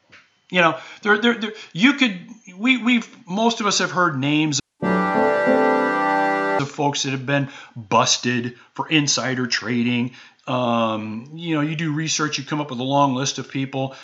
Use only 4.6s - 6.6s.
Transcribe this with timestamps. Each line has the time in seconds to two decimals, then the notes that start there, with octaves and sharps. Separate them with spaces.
4.82 E3 F#3 G3 A3 D4 G4
5.14 A3 C4
5.46 A3 C4